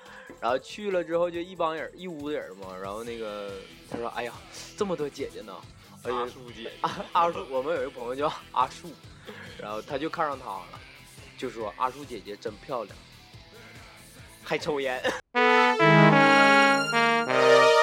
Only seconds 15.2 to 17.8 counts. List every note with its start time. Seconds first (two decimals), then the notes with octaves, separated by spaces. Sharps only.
15.36 B3 A4
15.79 D#3 G#3 E4
16.12 C#4 F6
16.93 A#3
17.27 C3 A#4 D5 D#5